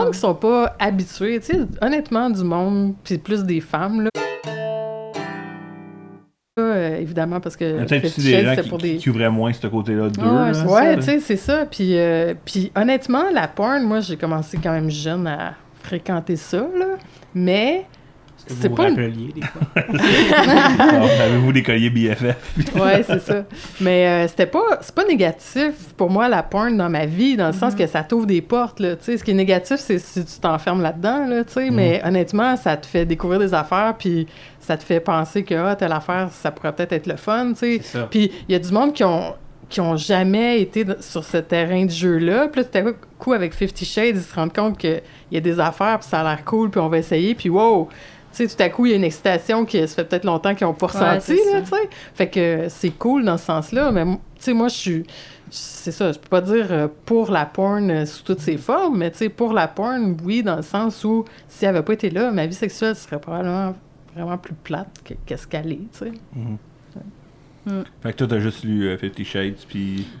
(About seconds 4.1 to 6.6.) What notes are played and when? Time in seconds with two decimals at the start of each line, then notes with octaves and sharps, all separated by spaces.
4.15 G#4 A#4 B4 D#5 F5 A5
4.43 D#3 A3
5.14 G#2 D3 E3 G3 G4